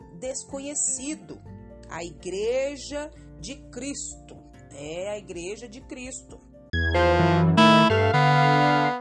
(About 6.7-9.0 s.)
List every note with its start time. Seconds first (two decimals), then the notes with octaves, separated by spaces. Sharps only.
6.73 E2 G#6
6.95 F3 C5
7.19 F#2 E3
7.57 D#3 A3 E4
7.90 G2 A3 F5
8.14 D3 B3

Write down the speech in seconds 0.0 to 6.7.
desconhecido, a igreja de Cristo. É a igreja de Cristo.